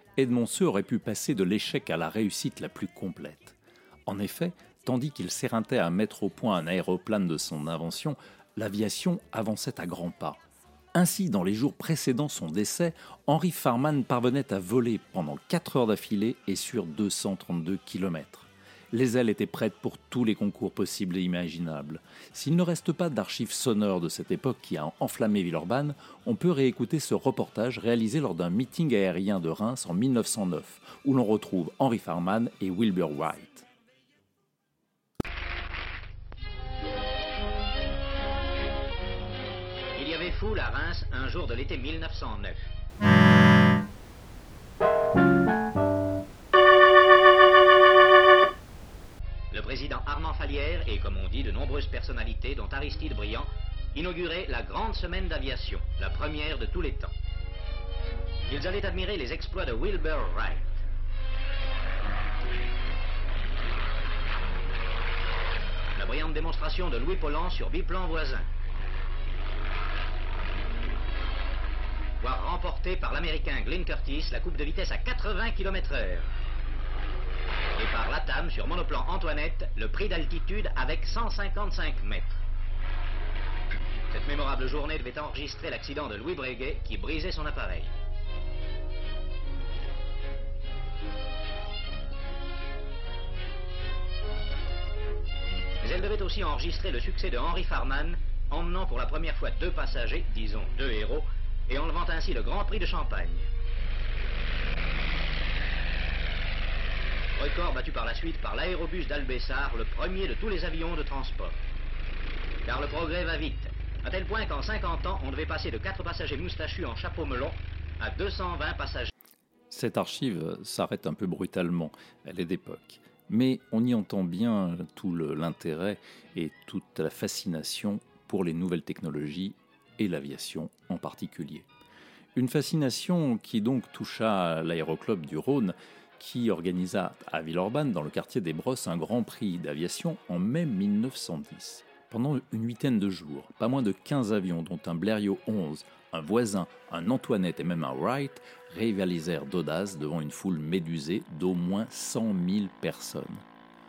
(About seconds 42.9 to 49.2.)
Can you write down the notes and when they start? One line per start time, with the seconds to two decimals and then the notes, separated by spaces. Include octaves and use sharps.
43.01 G2 B2 E3 F#3 G#3
44.80 G#4 A#4 D#5 E5 F#5 C6
45.14 C#2 F#3 C#4 F4 F6 A6
45.47 A3 F#5 G#5
45.75 G2 D4 E5
46.54 F#4 D5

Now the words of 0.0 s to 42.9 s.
Edmond aurait pu passer de l'échec à la réussite la plus complète. En effet, tandis qu'il s'éreintait à mettre au point un aéroplane de son invention, l'aviation avançait à grands pas. Ainsi, dans les jours précédant son décès, Henry Farman parvenait à voler pendant 4 heures d'affilée et sur 232 km. Les ailes étaient prêtes pour tous les concours possibles et imaginables. S'il ne reste pas d'archives sonores de cette époque qui a enflammé Villeurbanne, on peut réécouter ce reportage réalisé lors d'un meeting aérien de Reims en 1909, où l'on retrouve Henry Farman et Wilbur Wright. Il y avait foule à Reims un jour de l'été 1909.